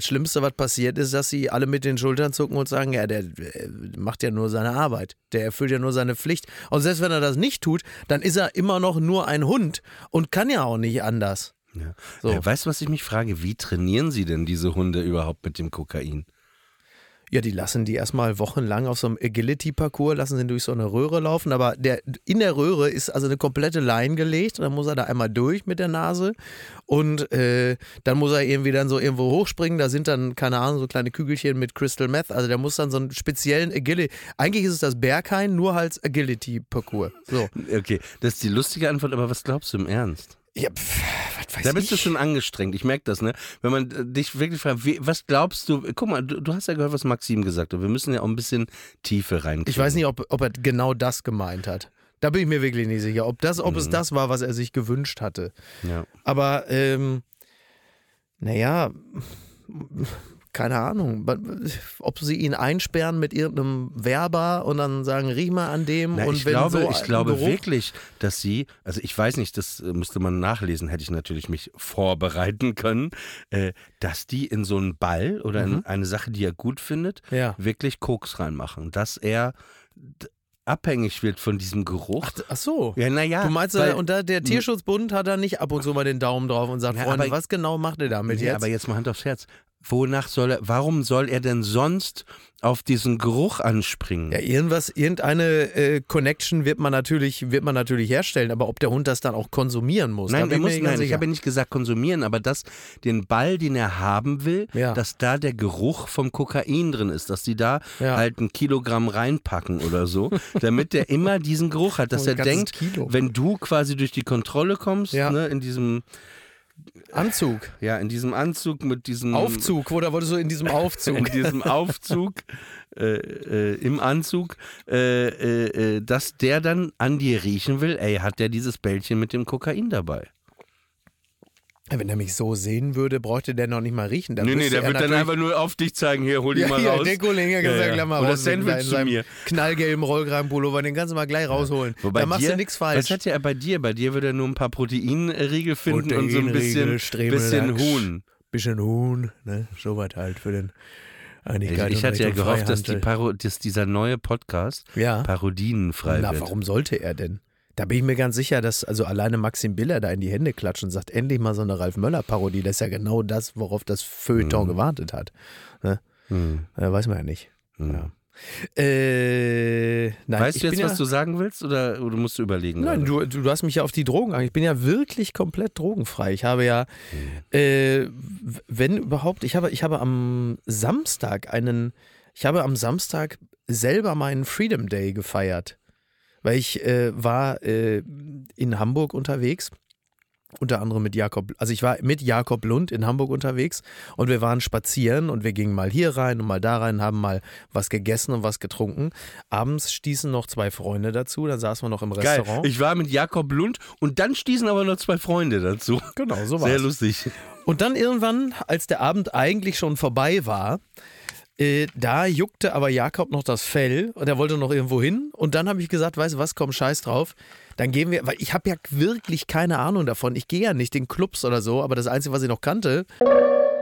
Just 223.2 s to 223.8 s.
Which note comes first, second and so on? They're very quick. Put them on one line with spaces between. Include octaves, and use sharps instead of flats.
B3 C#5 D5